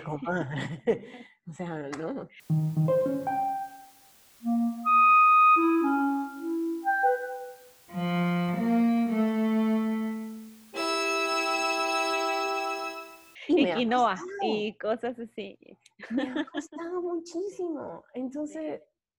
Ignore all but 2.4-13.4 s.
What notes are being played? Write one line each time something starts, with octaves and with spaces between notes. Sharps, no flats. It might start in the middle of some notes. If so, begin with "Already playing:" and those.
D#3
D#3
C5
C#4
G5
A#3
D#6
E4
C#4
E4
G5
B4
F3
A#3
A3
E4 G4 E6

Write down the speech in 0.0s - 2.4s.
que coma. o sea, no.